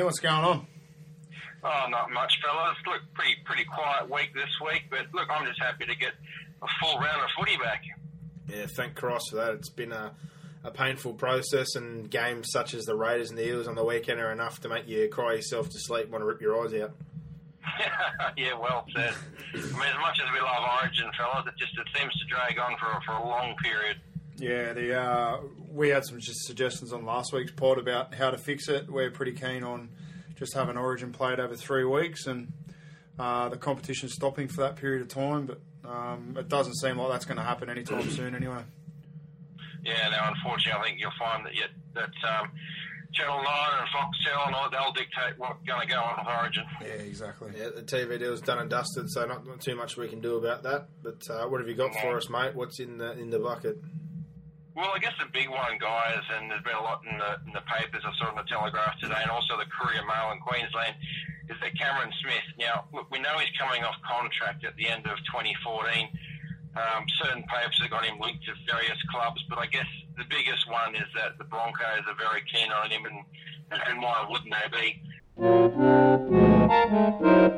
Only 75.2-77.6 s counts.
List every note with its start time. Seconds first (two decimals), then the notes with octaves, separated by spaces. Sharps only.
75.39 A#2 F#3 A#3 F4
75.76 C3 C4 D4
76.29 D2 B2 F3 G#3 F#4
76.69 A#4 F5 A5 A#5
76.87 G#3 A3
77.22 F#3 D#4 E4 A#4 C5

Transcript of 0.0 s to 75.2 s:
What's going on? Oh, not much, fellas. Look, pretty pretty quiet week this week, but look, I'm just happy to get a full round of footy back. Yeah, thank Christ for that. It's been a, a painful process, and games such as the Raiders and the Eagles on the weekend are enough to make you cry yourself to sleep, and want to rip your eyes out. yeah, well said. I mean, as much as we love Origin, fellas, it just it seems to drag on for a, for a long period. Yeah, the uh, we had some just suggestions on last week's pod about how to fix it. We're pretty keen on just having Origin played over three weeks and uh, the competition stopping for that period of time. But um, it doesn't seem like that's going to happen anytime soon, anyway. Yeah, now unfortunately, I think you'll find that yet that um, Channel 9 and Foxtel and all, they'll dictate what's going to go on with Origin. Yeah, exactly. Yeah, the TV deal's done and dusted, so not, not too much we can do about that. But uh, what have you got for us, mate? What's in the in the bucket? Well, I guess the big one, guys, and there's been a lot in the, in the papers. I saw in the Telegraph today, and also the Courier Mail in Queensland, is that Cameron Smith. Now, look, we know he's coming off contract at the end of 2014. Um, certain papers have got him linked to various clubs, but I guess the biggest one is that the Broncos are very keen on him, and, and, why wouldn't they be?